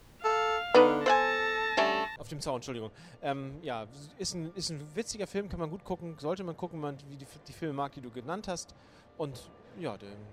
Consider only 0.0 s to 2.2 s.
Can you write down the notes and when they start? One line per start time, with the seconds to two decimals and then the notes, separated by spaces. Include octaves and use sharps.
0.24 A4 F5
0.74 D3 B3 D4 D#4 B4
1.06 A4 C5 F#5 G#5 A5 A#6
1.77 D3 G3 A3 C#4